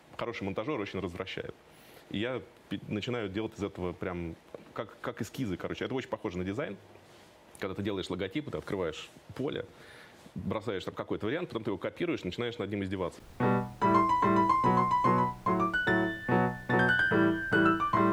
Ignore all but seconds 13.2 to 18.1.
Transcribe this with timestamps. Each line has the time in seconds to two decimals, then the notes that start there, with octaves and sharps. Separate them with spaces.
13.40 B2 G3
13.82 A2 G3 B5
13.95 C6
14.09 B5
14.22 A2 G3 C6
14.36 B5
14.49 C6
14.64 B2 F#3 B5
14.77 C6
14.91 B5
15.04 B2 F#3 C6
15.18 B5
15.46 A2 F#3 C6
15.60 D6
15.74 F#6
15.87 A2 F#3 A6
16.28 B2 F#3
16.69 B2 F#3 A6
16.79 G6
16.89 F#6
16.99 G6
17.11 A2 E3 G3
17.51 A2 E3 G3 F#6
17.65 E6
17.80 D6
17.93 A2 G3 C6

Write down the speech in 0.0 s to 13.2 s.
хороший монтажер очень развращает. И я начинаю делать из этого прям как, как эскизы, короче. Это очень похоже на дизайн. Когда ты делаешь логотип, ты открываешь поле, бросаешь там какой-то вариант, потом ты его копируешь, начинаешь над ним издеваться.